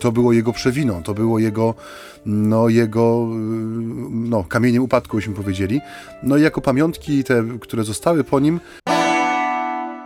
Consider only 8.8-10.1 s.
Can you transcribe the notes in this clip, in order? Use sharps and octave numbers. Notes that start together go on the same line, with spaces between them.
B3 D4 E4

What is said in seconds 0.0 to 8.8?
I to było jego przewiną, to było jego, no, jego e, no, kamieniem upadku, byśmy powiedzieli. No i jako pamiątki te, które zostały po nim,